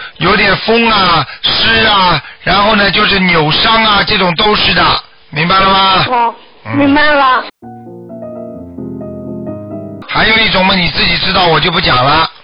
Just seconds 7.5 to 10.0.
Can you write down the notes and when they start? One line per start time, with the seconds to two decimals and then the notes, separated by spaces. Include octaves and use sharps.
7.62 A#2 F#5
7.86 F3 A#3
8.09 A#2 E5
8.22 D#5
8.32 F3 A#3 E5
8.55 F2
8.78 C3 F3 G#3
9.01 F2 D#5
9.24 C3 F3 G#3
9.46 G#2 D#5
9.70 D#3 G3 E5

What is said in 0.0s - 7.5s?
有点风啊、湿啊，然后呢就是扭伤啊，这种都是的，明白了吗？哦，明白了。